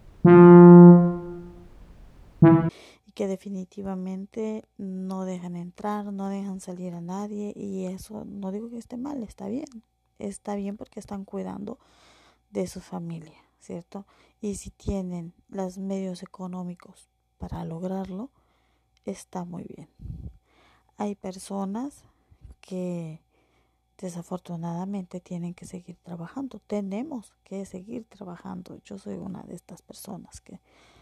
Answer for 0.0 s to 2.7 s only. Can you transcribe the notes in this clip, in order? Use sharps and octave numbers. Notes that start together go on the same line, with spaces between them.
F3
E3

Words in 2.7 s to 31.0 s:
y que definitivamente no dejan entrar, no dejan salir a nadie y eso no digo que esté mal, está bien, está bien porque están cuidando de su familia, ¿cierto? Y si tienen los medios económicos para lograrlo, está muy bien. Hay personas que desafortunadamente tienen que seguir trabajando, tenemos que seguir trabajando. Yo soy una de estas personas que